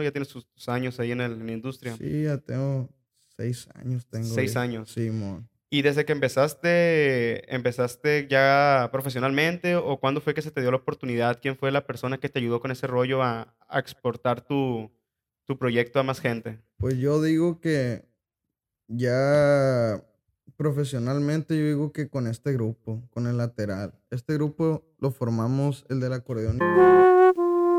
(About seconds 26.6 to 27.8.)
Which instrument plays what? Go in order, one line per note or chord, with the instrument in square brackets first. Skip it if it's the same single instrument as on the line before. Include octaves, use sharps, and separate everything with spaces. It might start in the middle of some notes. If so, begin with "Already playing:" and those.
Already playing: [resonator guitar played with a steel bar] G#2 F3
[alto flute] F#4
F4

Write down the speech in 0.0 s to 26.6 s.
Ya tienes tus, tus años ahí en, el- en la industria. Sí, ya tengo seis años. Tengo Seis ya. años. Sí, mon. ¿Y desde que empezaste, empezaste ya profesionalmente o cuándo fue que se te dio la oportunidad? ¿Quién fue la persona que te ayudó con ese rollo a, exportar tu, tu proyecto a más gente? Pues yo digo que ya profesionalmente, yo digo que con este grupo, con el lateral. Este grupo lo formamos el del acordeón